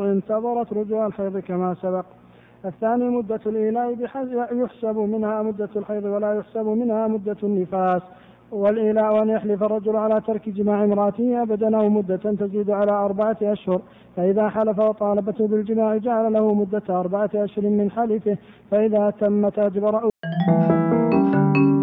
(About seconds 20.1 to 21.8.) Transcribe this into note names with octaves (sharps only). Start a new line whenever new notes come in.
E3
F3
G3
E3 A3
E4
A#3
G3 C#4
D3 G3
G3 C#4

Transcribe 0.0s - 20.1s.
انتظرت رجوع الحيض كما سبق. الثاني مدة الإيلاء يحسب منها مدة الحيض ولا يحسب منها مدة النفاس. والإيلاء أن يحلف الرجل على ترك جماع امرأته أبدا أو مدة تزيد على أربعة أشهر. فإذا حلف وطالبته بالجماع جعل له مدة أربعة أشهر من حلفه فإذا تمت أجبر